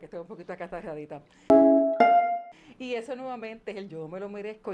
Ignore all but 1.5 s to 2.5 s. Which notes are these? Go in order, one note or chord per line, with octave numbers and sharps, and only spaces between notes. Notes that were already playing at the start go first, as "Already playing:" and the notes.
Already playing: C#4 E4 G#4 E5
F5